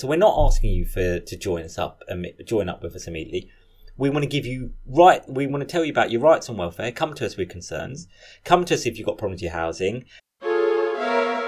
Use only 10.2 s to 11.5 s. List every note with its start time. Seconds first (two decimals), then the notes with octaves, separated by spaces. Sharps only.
10.42 F4 G#4 A4 C#5
10.98 B3 A#4 C#5 E5 F5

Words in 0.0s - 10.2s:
So we're not asking you for to join us up, imme- join up with us immediately. We want to give you right. We want to tell you about your rights on welfare. Come to us with concerns. Come to us if you've got problems with your housing.